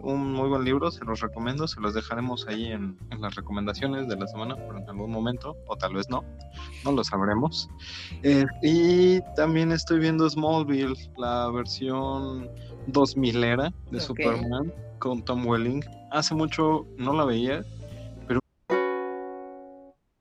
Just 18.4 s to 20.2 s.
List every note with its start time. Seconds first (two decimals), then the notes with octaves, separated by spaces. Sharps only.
18.70 C#4 F#4 B4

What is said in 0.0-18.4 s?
un muy buen libro, se los recomiendo, se los dejaremos ahí en, las recomendaciones de la semana, pero en algún momento, o tal vez no, no lo sabremos. Eh, y también estoy viendo Smallville, la versión 2000 era de Superman con Tom Welling. Hace mucho no la veía, pero